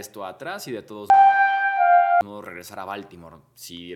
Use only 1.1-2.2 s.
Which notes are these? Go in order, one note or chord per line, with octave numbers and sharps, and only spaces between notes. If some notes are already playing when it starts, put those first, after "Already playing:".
Already playing: G5
F5